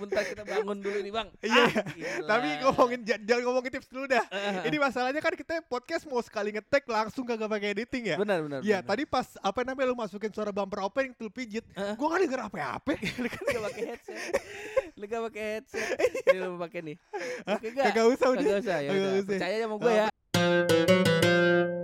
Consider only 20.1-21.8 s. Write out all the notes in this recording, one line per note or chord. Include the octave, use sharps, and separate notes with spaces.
F3
E3
F#3
E3
F3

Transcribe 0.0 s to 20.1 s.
Bentar kita bangun dulu nih bang. Iya, Ah, gila. tapi ngomongin jangan ngomongin tips dulu dah. Eh. Ini masalahnya kan kita podcast mau sekali ngetek langsung kagak pakai editing ya. Benar, benar, Iya, tadi pas apa namanya lu masukin suara bumper opening tuh pijit, gua kan denger apa-apa. Kan pakai headset. Lu gak pakai headset. Ini lu pakai nih. Pakai gak? Kagak usah udah. Kagak usah ya. Udah. usah. Percaya sama gue Oh, ya.